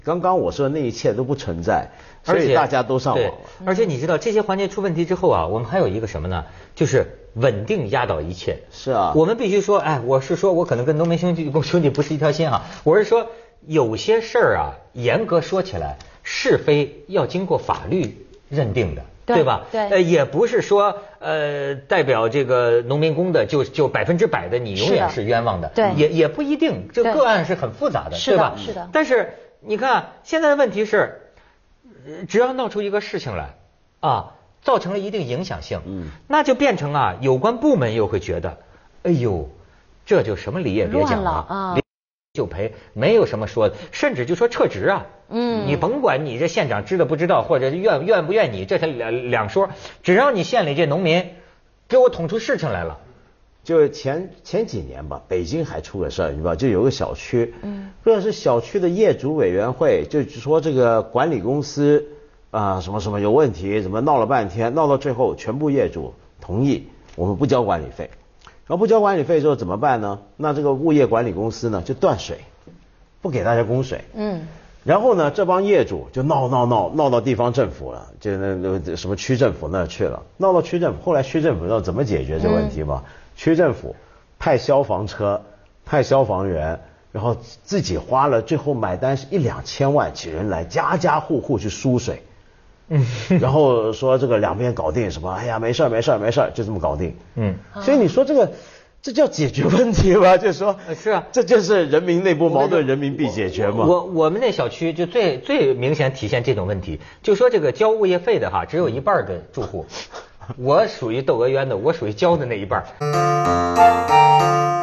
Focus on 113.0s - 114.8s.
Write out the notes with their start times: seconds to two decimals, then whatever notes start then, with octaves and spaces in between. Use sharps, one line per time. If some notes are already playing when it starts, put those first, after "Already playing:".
Already playing: D3
113.13 F3
113.45 F2
113.76 A#3 F5 A5
114.08 D3 G5 A#5
114.40 F3